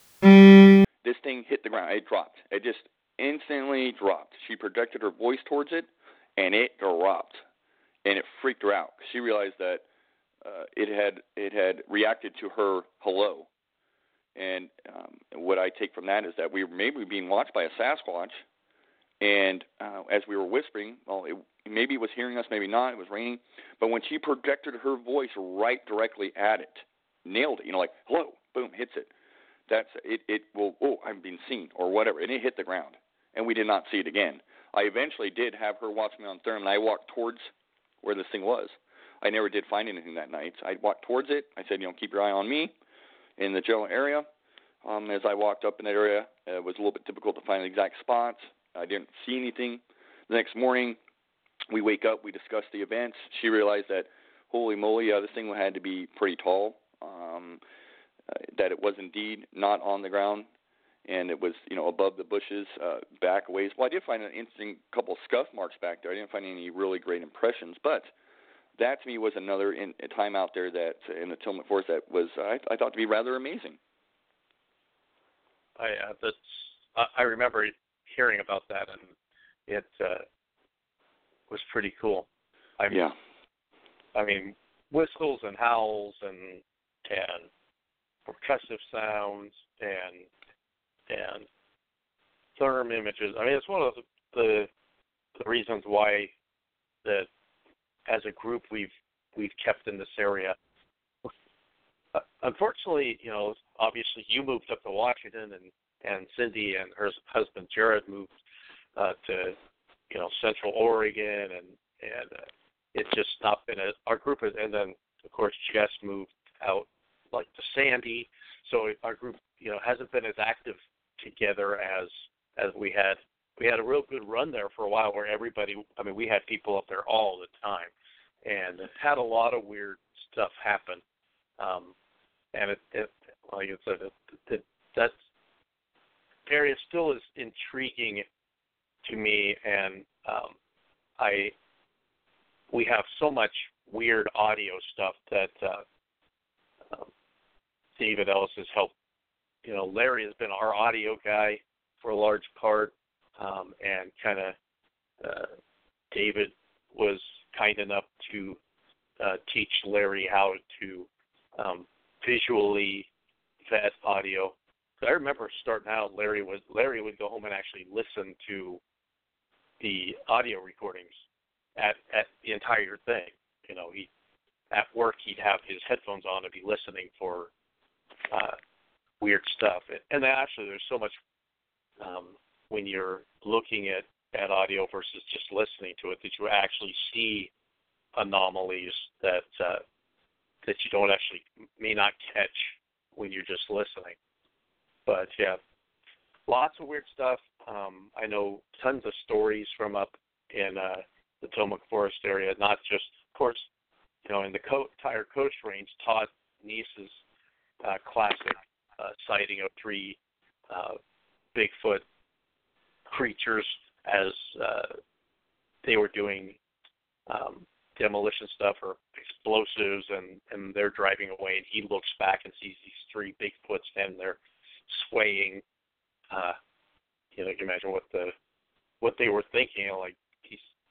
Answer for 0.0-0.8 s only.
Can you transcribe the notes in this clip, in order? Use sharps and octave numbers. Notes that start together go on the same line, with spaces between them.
G3